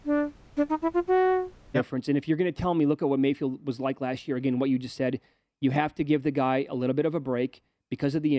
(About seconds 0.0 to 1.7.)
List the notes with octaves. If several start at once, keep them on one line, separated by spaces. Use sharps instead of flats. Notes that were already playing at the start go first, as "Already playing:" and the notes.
D4
D4
D#4
E4
F4
F#4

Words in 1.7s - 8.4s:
difference. And if you're going to tell me, look at what Mayfield was like last year, again, what you just said, you have to give the guy a little bit of a break because of the